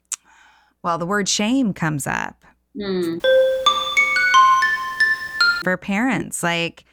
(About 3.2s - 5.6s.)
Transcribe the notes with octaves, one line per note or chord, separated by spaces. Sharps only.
C5
D6
C#7
F#6
C6
A6
A6
F6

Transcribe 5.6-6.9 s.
for parents like